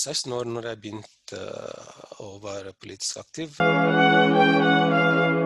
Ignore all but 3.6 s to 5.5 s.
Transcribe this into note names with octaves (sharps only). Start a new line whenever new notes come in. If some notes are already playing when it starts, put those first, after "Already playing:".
Already playing: E3 G#3 C#4 F5
F#5
G5
F#5
F5